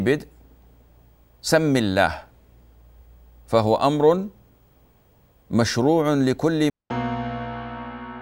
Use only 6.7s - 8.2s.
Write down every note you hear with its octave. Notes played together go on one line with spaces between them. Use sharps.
B1 B2 A#3